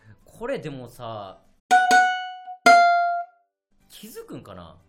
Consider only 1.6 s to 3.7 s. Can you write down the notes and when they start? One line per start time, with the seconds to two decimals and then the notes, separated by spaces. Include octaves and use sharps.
1.71 F#5
1.91 F#5
2.66 F5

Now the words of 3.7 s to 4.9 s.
気づくんかな？